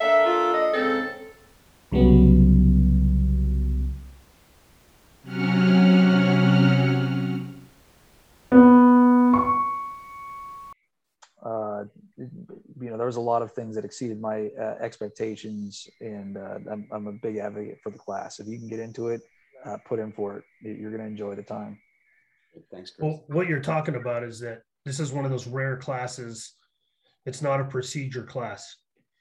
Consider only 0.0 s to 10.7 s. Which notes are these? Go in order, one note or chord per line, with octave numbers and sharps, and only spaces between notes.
A#3 D4 A4 E5
F4
D#5
G#2 C#3 C4 A4
C2 C#3 F#3 G3 B3
C3 F#3 C#4 F#5 F6
B3
C#6